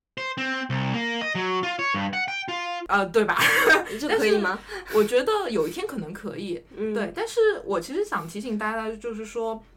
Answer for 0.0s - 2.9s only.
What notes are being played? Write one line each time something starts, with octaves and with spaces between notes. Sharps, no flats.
C5
C4
C2
A#3
D#5
F#3
F4
C#5
G2
F#5
G5
F4